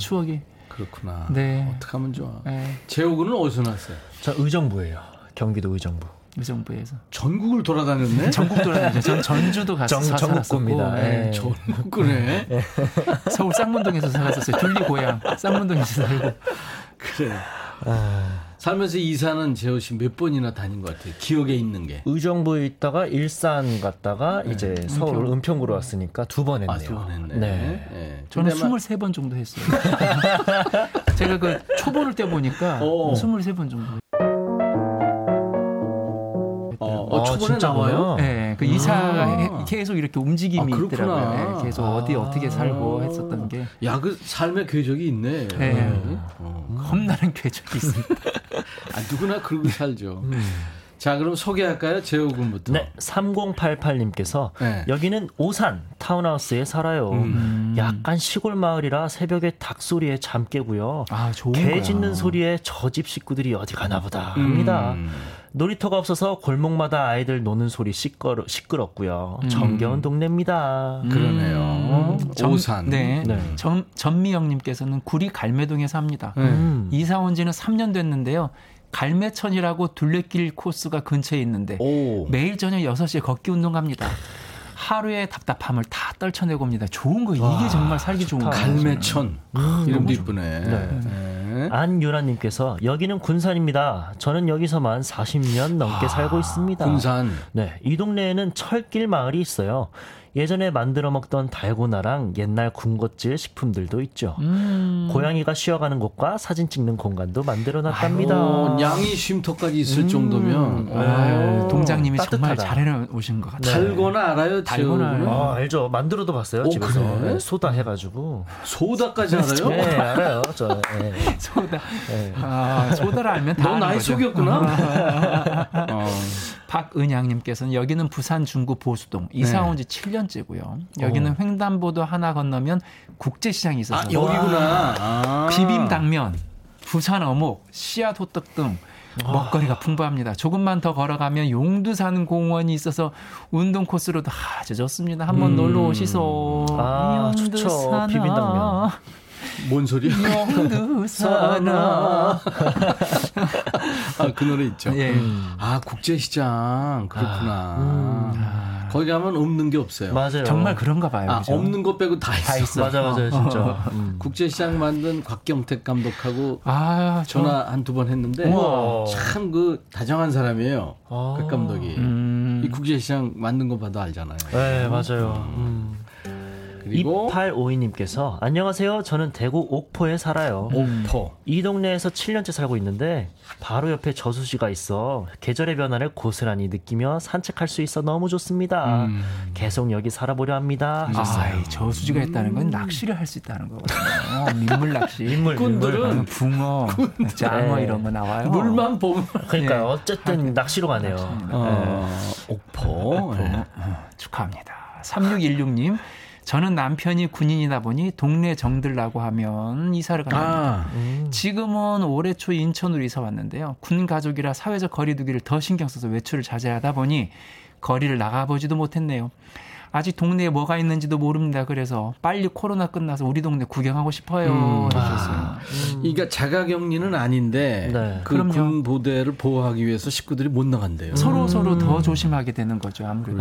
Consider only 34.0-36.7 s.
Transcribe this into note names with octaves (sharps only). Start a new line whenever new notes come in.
D5
F#3 D#5
A#3
E5
A2
A2 F5
F#3 E5
A#3 C#5
A2
A2
F#3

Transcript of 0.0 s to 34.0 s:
추억이. 그렇구나. 네. 어떡하면 좋아. 네, 재호군은 어디서 났어요? 저 의정부예요. 경기도 의정부. 의정부에서 전국을 돌아다녔네. 전국 돌아다니죠. 전 전주도 가서 전국구입니다. 살았었고, 네. 예. 전국구네. 서울 쌍문동에서 살았었어요. 둘리 고향 쌍문동에서 살고. 그래. 살면서 이사는 재호 씨몇 번이나 다닌 것 같아요. 기억에 있는 게. 의정부에 있다가 일산 갔다가 이제 서울 은평구로 왔으니까 두번 했네요. 아, 두번 했네. 네. 네. 저는 근데 아마 23번 정도 했어요. 제가 그 초보를 때 보니까 어. 23번 정도